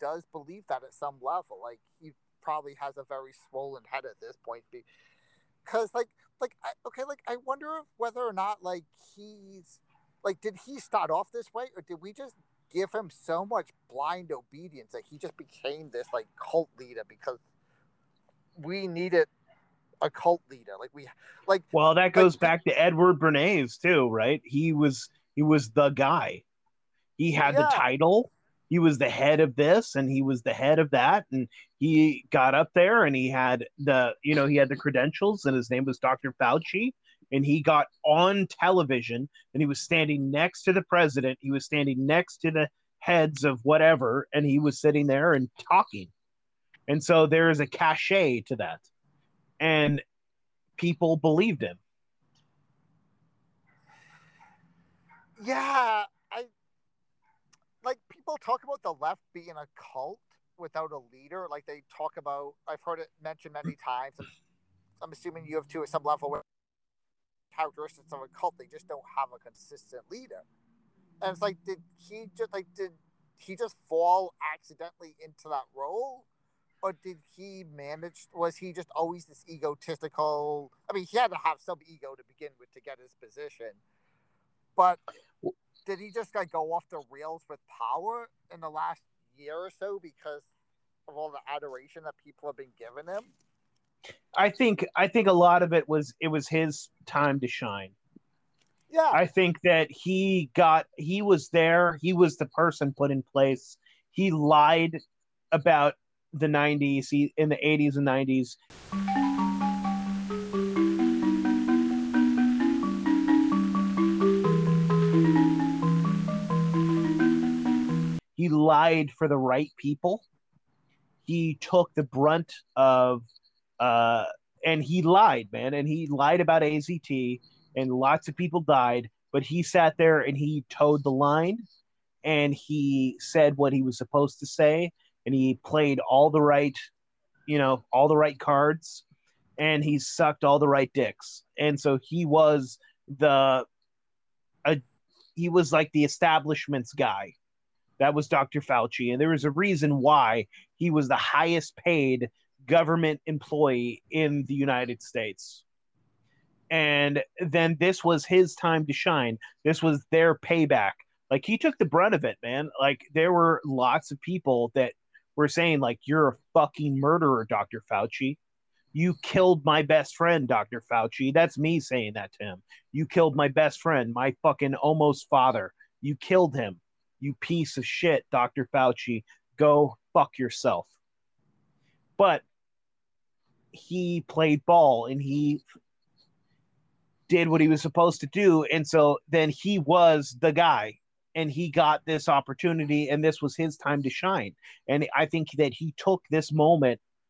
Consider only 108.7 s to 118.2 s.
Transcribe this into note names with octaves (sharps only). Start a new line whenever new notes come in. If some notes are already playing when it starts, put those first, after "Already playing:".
G3
G5
C#4
B5
G3 A#5
G3 G#5
G3 G5
G3
G3 G#4
G3 G4
G3 E4
B3 E4
G3 D#4
B3 D#4
B3 E4
B3
B3 D#4
B3
C#4 E4
G3
C#4 D#4
C#4 D#4
G3
G3
G3 E4
G3 G4
E3 G#4
E3
E3 G#4
G#4
E3 E4
D#4
C#4 D#4
C#4
E3
G3
G#3
E3
E3 E4
E4
G#3
D#4
B3 E4
B3
B3 D#4
E3